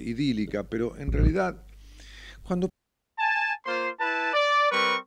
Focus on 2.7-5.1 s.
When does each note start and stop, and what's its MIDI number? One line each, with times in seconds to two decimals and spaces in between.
3.19 3.52 80
3.19 3.52 81
3.66 3.90 58
3.66 3.90 65
3.66 3.90 72
3.66 3.90 84
4.00 4.31 64
4.00 4.31 71
4.00 4.31 81
4.34 4.70 74
4.72 4.97 55
4.72 4.97 60
4.72 4.97 70
4.72 4.97 71
4.72 4.97 85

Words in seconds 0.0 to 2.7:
idílica, pero en realidad cuando